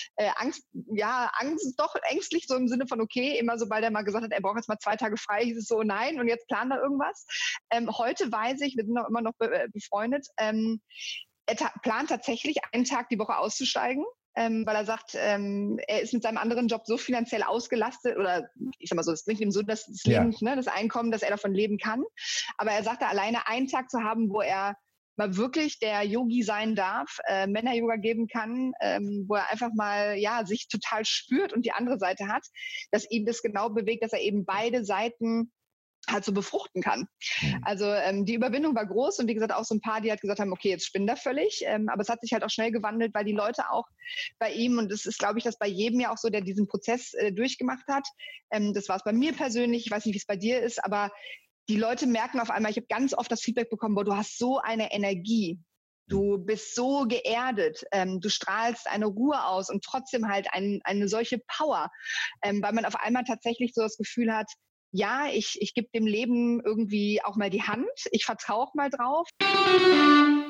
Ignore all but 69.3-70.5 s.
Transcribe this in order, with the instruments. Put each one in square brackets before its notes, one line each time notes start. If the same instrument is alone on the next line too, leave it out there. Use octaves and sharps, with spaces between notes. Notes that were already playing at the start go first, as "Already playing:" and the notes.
[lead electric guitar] G4
G4
F#4
F#4
D4